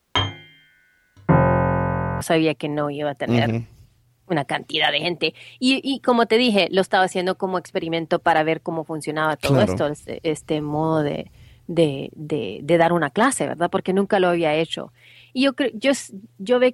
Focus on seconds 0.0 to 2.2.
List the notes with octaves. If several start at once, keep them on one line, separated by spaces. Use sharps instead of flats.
G7
F1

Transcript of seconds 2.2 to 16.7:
sabía que no iba a tener. Una cantidad de gente. Y, y como te dije, lo estaba haciendo como experimento para ver cómo funcionaba todo Claro. esto, este, este modo de, de, de, de dar una clase, ¿verdad? Porque nunca lo había hecho. Y yo creo, yo, yo ve